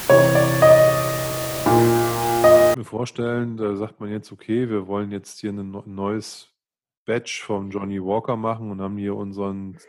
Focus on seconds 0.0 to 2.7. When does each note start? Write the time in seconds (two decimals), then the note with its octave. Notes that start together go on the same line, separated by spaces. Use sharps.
0.10 C3 E3 C#5
0.35 D5
0.62 D#5
1.66 A#2
2.44 D#5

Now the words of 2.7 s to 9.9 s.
mir vorstellen, da sagt man jetzt, okay, wir wollen jetzt hier ein neues Batch von Johnny Walker machen und haben hier unseren